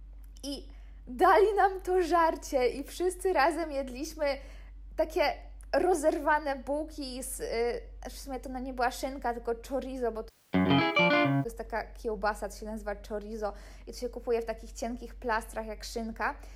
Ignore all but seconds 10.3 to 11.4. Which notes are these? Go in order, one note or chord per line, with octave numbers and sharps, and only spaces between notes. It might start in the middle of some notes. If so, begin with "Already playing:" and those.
F#2
F#2 C#3
E4 G#4
F3 D5
D4 F4
C#3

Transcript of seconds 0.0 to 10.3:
i dali nam to żarcie i wszyscy razem jedliśmy takie rozerwane bułki z, y, w sumie to nie była szynka, tylko chorizo, bo to